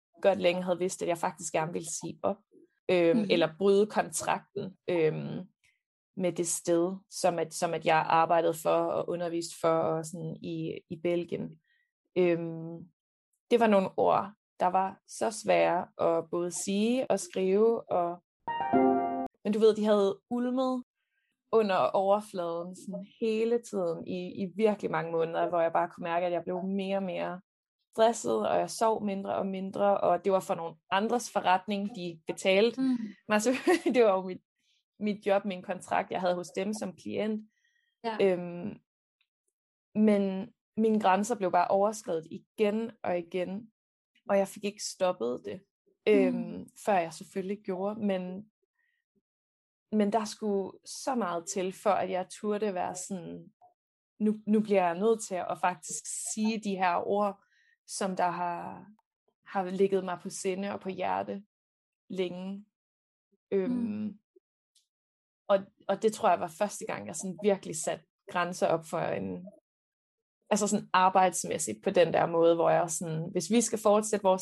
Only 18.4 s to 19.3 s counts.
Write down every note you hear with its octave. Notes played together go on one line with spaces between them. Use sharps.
A#5
G5
C4 G4 F5